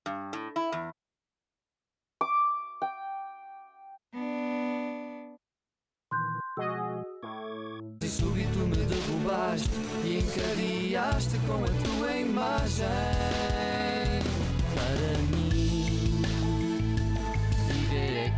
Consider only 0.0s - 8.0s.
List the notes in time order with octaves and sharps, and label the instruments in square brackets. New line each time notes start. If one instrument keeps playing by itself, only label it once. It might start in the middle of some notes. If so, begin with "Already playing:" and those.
[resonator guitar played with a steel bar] G2
A2
E4
E2
[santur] D6
G5
[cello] B3 D4
[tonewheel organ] A#2 D#3 E3 [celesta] C6 F#6 G6
[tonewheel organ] B2 F3 G#3 [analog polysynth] F#4 G#4 D#5 [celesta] E6
[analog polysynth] A2 [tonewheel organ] C#6 D6 G#6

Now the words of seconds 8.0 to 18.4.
de súbito me derrubaste e encadeaste com a tua imagem.